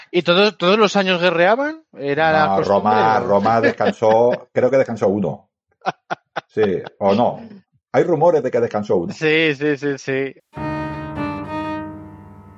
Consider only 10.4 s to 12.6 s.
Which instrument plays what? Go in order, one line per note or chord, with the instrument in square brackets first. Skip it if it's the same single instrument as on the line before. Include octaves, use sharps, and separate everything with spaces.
[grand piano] E1 D2 D3 [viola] D#4
[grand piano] G2 D#3 G#3 [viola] D4
[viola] D#4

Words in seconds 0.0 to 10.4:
¿Y todos, todos los años guerreaban? Era la No? Roma, Roma descansó, creo que descansó uno. Sí, o no. Hay rumores de que descansó uno. Sí, sí, sí, sí.